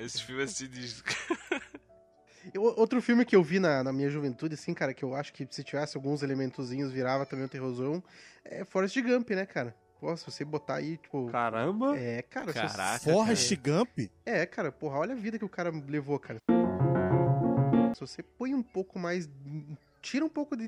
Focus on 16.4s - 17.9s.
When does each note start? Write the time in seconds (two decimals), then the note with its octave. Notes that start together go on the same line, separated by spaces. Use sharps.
16.49 F3 A#3
16.64 F#2
16.79 C#3 F3
16.95 F#2
17.10 C#3 F3
17.26 C#3
17.41 F3 A#3 C#4
17.57 C#3
17.72 F3 A#3 C#4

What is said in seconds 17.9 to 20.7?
Se você põe um pouco mais. Tira um pouco de.